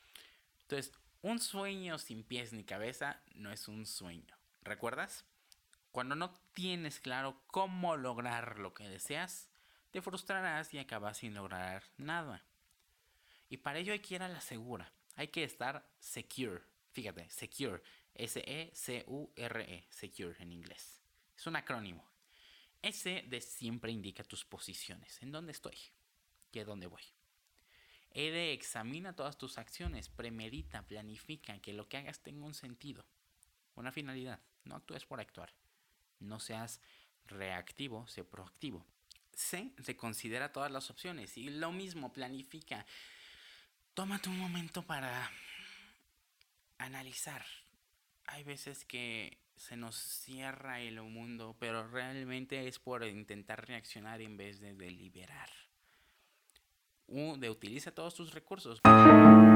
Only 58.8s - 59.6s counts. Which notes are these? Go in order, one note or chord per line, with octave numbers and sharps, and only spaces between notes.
A2 D#6
A3 D#4
A2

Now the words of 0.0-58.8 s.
Entonces, un sueño sin pies ni cabeza no es un sueño. ¿Recuerdas? Cuando no tienes claro cómo lograr lo que deseas, te frustrarás y acabas sin lograr nada. Y para ello hay que ir a la segura. Hay que estar secure. Fíjate, secure. S-E-C-U-R-E. -E, secure en inglés. Es un acrónimo. S de siempre indica tus posiciones. ¿En dónde estoy? ¿Y dónde voy? E de examina todas tus acciones. Premedita, planifica, que lo que hagas tenga un sentido. Una finalidad. No actúes por actuar. No seas reactivo, sé proactivo. C, considera todas las opciones y lo mismo, planifica. Tómate un momento para analizar. Hay veces que se nos cierra el mundo, pero realmente es por intentar reaccionar en vez de deliberar. U, de utiliza todos tus recursos.